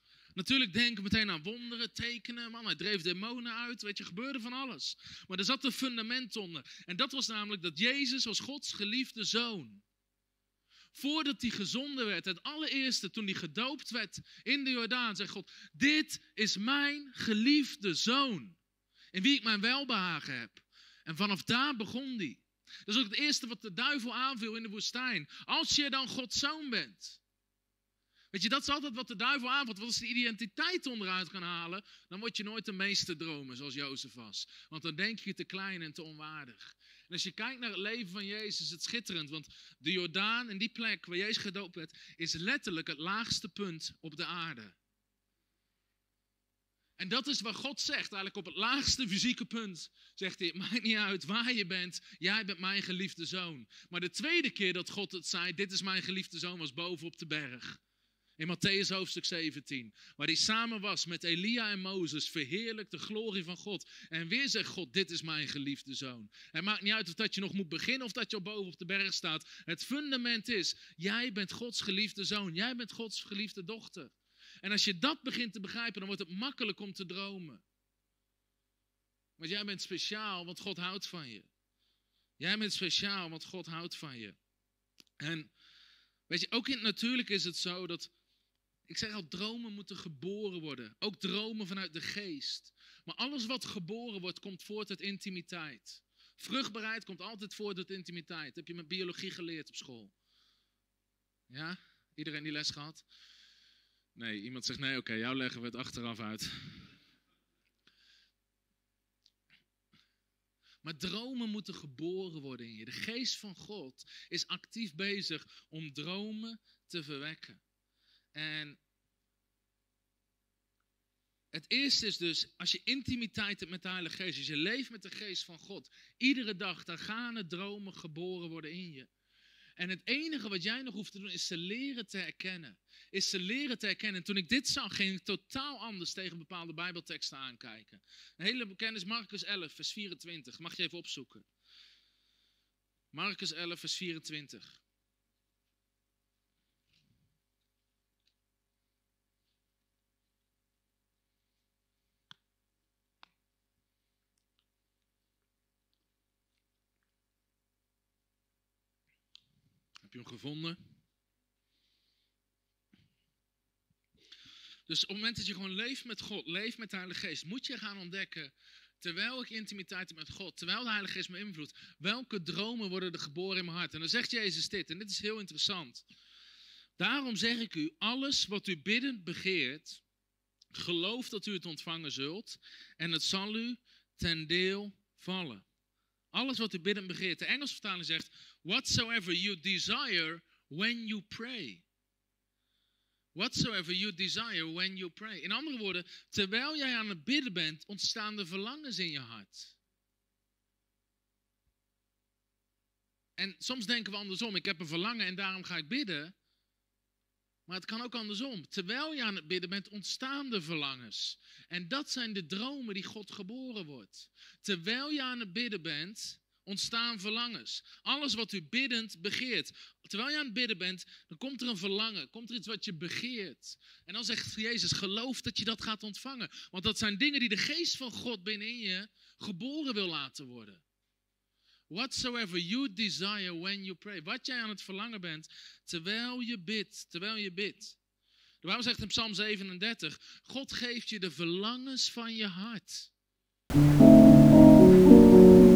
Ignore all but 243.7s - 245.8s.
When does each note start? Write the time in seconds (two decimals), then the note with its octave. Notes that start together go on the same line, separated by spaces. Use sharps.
243.74 D3
244.00 A3 C4 D#4
244.26 D3
244.52 A3 C4 D#4
244.78 F#3
245.06 A#3 D4
245.32 F#3
245.59 A#3